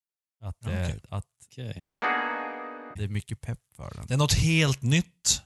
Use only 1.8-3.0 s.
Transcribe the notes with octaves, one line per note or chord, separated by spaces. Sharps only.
A#3 B3 D4 D#4 F#4 G#4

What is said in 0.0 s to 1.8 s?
Att, det, Okej. att okej.